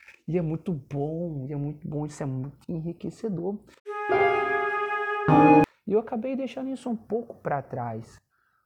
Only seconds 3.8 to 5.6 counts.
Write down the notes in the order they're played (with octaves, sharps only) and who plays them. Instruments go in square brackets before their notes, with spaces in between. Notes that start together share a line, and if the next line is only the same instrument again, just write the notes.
[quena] G#4
[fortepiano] G4 F5 G5
[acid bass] D#3 [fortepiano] C4 D4 [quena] G#5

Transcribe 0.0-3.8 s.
E é muito bom, e é muito bom, isso é muito enriquecedor.